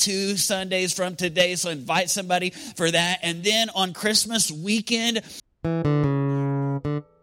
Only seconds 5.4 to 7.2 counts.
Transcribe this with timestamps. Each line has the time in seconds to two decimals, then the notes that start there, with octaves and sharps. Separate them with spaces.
5.65 E3
5.85 D3
6.04 C#3
6.85 D3